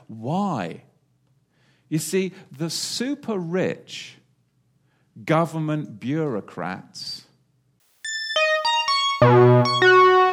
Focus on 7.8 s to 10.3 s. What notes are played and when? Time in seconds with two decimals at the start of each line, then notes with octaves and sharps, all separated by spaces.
8.05 A6
8.36 D#5
8.65 A#5
8.88 C#6
9.22 B2
9.65 C#6
9.82 F#4